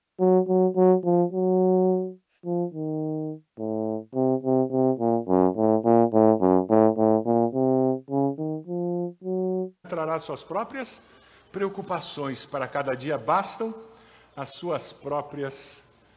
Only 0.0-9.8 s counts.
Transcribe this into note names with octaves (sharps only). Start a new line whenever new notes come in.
F#3
F#3
F#3
F3
F#3
F3
D#3
A2
C3
C3
C3
A#2
F#2
A2
A#2
A2
F#2
A2
A2
A#2
C3
C#3
D#3
F3
F#3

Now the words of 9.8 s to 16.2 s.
trará suas próprias preocupações. Para cada dia bastam as suas próprias